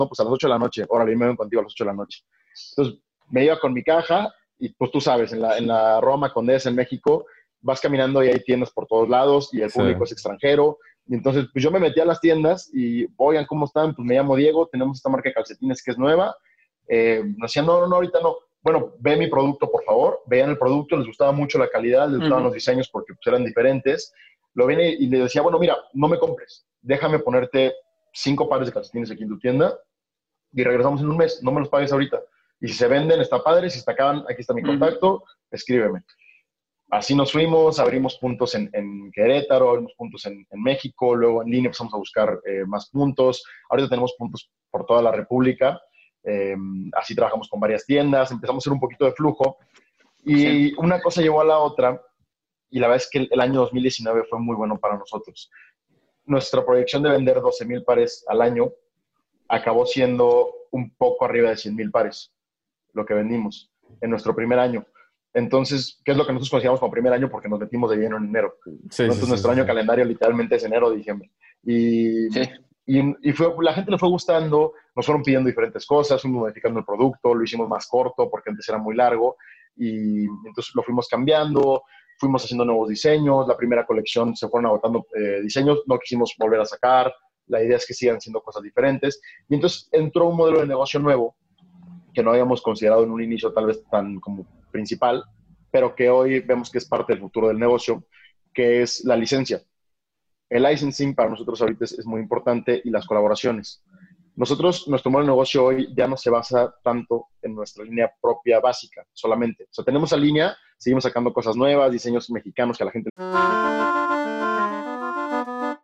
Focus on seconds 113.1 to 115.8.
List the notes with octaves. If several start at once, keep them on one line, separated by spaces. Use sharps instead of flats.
F#3
F4
A3
D4
F4
D4
D4
A3
F4
G#3
D4
B3
F4
D4
B3
B3
D4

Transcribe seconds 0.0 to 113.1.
No, pues a las 8 de la noche. Órale, me ven contigo a las 8 de la noche. Entonces, me iba con mi caja y pues tú sabes, en la, en la Roma Condesa, en México, vas caminando y hay tiendas por todos lados y el público es extranjero. Y entonces, pues yo me metí a las tiendas y, oigan, ¿cómo están? Pues me llamo Diego, tenemos esta marca de calcetines que es nueva. Eh, nos decían, no, no, no, ahorita no. Bueno, ve mi producto, por favor. Vean el producto, les gustaba mucho la calidad, les gustaban los diseños porque pues, eran diferentes lo viene y le decía, bueno, mira, no me compres, déjame ponerte cinco pares de calcetines aquí en tu tienda y regresamos en un mes, no me los pagues ahorita. Y si se venden, está padre, si se acaban, aquí está mi contacto, escríbeme. Así nos fuimos, abrimos puntos en, Querétaro, abrimos puntos en, México, luego en línea empezamos a buscar eh, más puntos. Ahorita tenemos puntos por toda la República. Eh, así trabajamos con varias tiendas, empezamos a hacer un poquito de flujo. Y una cosa llevó a la otra y la verdad es que el, año 2019 fue muy bueno para nosotros. Nuestra proyección de vender 12 mil pares al año acabó siendo un poco arriba de 100 mil pares, lo que vendimos en nuestro primer año. Entonces, ¿qué es lo que nosotros consideramos como primer año? Porque nos metimos de lleno en enero. Entonces, nuestro año calendario literalmente es enero, diciembre. Y, y, fue, la gente le fue gustando, nos fueron pidiendo diferentes cosas, fuimos modificando el producto, lo hicimos más corto porque antes era muy largo y entonces lo fuimos cambiando, fuimos haciendo nuevos diseños, la primera colección se fueron agotando eh, diseños, no quisimos volver a sacar, la idea es que sigan siendo cosas diferentes. Y entonces entró un modelo de negocio nuevo que no habíamos considerado en un inicio tal vez tan como principal, pero que hoy vemos que es parte del futuro del negocio, que es la licencia. El licensing para nosotros ahorita es, es muy importante y las colaboraciones. Nosotros, nuestro modelo de negocio hoy ya no se basa tanto en nuestra línea propia básica solamente. O sea, tenemos la línea, seguimos sacando cosas nuevas, diseños mexicanos que a la gente